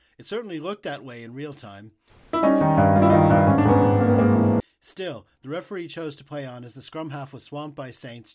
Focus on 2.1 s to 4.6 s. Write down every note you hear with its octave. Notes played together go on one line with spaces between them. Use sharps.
E4
G3 C#4 D#4
D#3
G2
G3 F4
E4
D#3 D#4 F4
G2
G#2 C#4
D4
G#2 B3 C#4
G#2
A#3 C4
B3
G#2 G#3 A#3
E3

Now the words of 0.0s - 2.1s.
It certainly looked that way in real time.